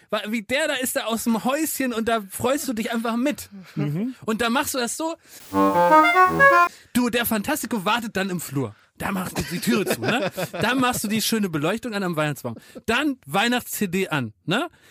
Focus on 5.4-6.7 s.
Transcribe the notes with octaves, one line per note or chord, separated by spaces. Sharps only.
G2
F3
D#4
F5
F#4
E2
C#5
F4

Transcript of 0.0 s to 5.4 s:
wie der da ist da aus dem Häuschen und da freust du dich einfach mit. Und da machst du das so,